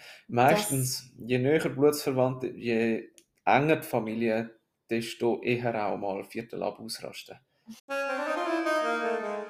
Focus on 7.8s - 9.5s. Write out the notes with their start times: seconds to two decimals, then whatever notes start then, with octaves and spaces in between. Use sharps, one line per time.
7.90 C#4
8.09 C4
8.18 D4
8.27 D#4
8.36 F4
8.46 E4
8.66 D#4
8.84 A#3
9.03 A3
9.21 G#3